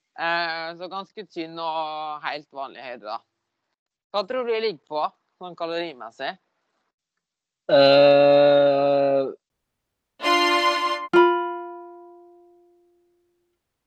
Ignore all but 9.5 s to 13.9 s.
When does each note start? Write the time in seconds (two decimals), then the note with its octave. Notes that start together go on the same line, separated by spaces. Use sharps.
10.21 D4 F4 C6
11.13 F4 B5